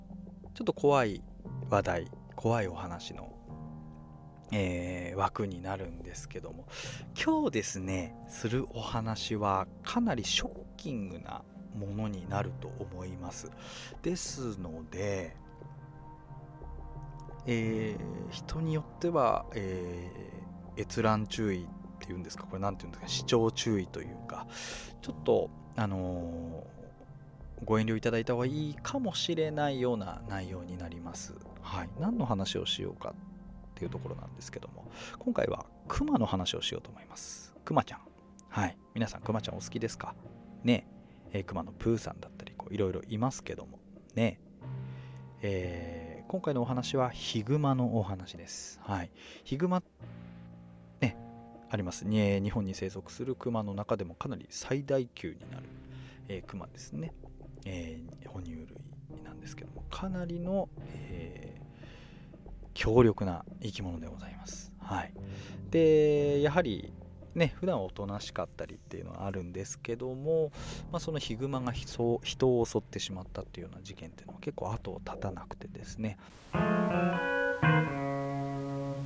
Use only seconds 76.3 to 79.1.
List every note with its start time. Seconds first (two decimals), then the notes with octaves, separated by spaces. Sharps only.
76.55 F3 G#3 A3
76.90 F3 F#3
77.13 C#4 B4
77.63 D#3 A#3 B4 C5
77.87 C#3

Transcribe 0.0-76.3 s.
ちょっと怖い話題怖いお話の、えー、枠になるんですけども今日ですねするお話はかなりショッキングなものになると思います。ですのでえー、人によっては、えー、閲覧注意っていうんですかこれ何て言うんですか視聴注意というかちょっとあのーご遠慮いただいた方がいいかもしれないような内容になります。はい。何の話をしようかっていうところなんですけども、今回はクマの話をしようと思います。クマちゃん。はい。皆さん、クマちゃんお好きですか？ねえ、ー、クマのプーさんだったり、いろいろいますけども、ねえー、今回のお話はヒグマのお話です。はい。ヒグマ、ね、ありますね。日本に生息するクマの中でもかなり最大級になる、えー、クマですね。えー、哺乳類なんですけどもかなりの、えー、強力な生き物でございます。はい、でやはりね普段おとなしかったりっていうのはあるんですけども、まあ、そのヒグマが人人を襲ってしまったっていうような事件っていうのは結構後を絶たなくてですね。